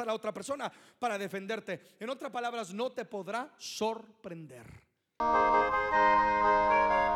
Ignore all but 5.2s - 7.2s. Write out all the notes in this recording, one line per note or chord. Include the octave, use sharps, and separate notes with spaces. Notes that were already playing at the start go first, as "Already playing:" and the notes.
Already playing: A#3 D#4
G#4 C5
G#4 C5
G#4 C5
G#3 D#4 C5 D#5
C5 D#5
G#4 C5
A#4 C#5
C#5 F5